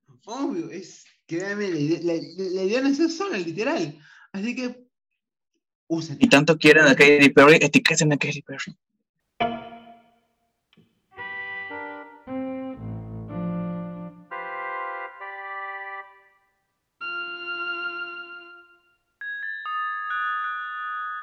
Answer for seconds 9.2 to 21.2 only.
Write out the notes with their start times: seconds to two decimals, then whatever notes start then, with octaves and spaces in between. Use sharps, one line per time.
9.41 A#3 E4 F5
11.15 G4 B4
11.70 D4 A#4
12.27 C4
12.79 A1
13.29 F3 D4
14.31 F4 G4 B4 C5 F6
15.20 G4 D5 B5
17.01 F4 F6
19.21 G#6
19.43 A6
19.66 D#6
20.10 F#6
20.44 F#6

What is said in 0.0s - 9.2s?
Obvio, es, la idea, la- la idea no es sola, literal. Así que, usen. Y tanto quieren a Katy Perry, etiqueten a Katy Perry.